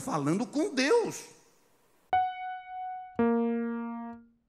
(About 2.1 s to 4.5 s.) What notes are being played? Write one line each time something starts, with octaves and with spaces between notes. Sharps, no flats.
F#5
A#3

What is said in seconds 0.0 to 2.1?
falando com Deus.